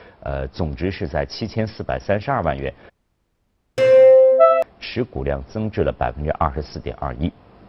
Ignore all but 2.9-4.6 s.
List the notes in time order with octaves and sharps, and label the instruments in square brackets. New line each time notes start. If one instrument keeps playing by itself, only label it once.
[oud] C4
[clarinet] E5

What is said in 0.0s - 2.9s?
呃，总值是在七千四百三十二万元，